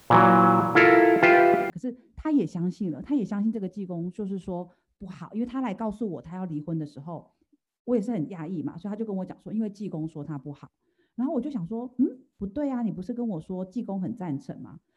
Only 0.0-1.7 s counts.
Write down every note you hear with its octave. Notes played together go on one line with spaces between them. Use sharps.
A#2 E3 F#3
E4 F4 A4 A#4
F4 G4 B4 E5 G5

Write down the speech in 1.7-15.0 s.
可是他也相信了，他也相信这个济公就是说不好，因为他来告诉我他要离婚的时候，我也是很讶异嘛，所以他就跟我讲说，因为济公说他不好。然后我就想说，嗯，不对啊，你不是跟我说济公很赞成吗？